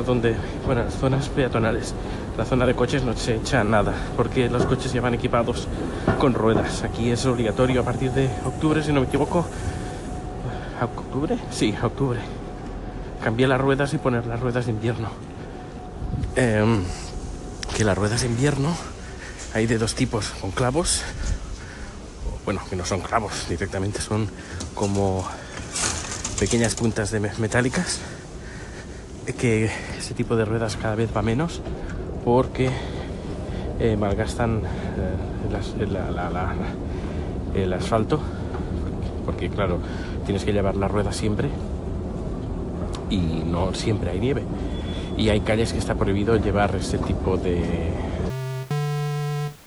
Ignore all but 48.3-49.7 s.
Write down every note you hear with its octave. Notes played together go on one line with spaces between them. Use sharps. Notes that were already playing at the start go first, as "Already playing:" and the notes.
Already playing: C3
D3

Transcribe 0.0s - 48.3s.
donde, bueno, las zonas peatonales. La zona de coches no se echa nada, porque los coches ya van equipados con ruedas. Aquí es obligatorio a partir de octubre, si no me equivoco. ¿Octubre? Sí, octubre. Cambiar las ruedas y poner las ruedas de invierno. Eh, que las ruedas de invierno hay de dos tipos, con clavos, bueno, que no son clavos directamente, son como pequeñas puntas de metálicas, que ese tipo de ruedas cada vez va menos porque eh, malgastan eh, la, el asfalto, porque claro, tienes que llevar la rueda siempre y no siempre hay nieve y hay calles que está prohibido llevar este tipo de,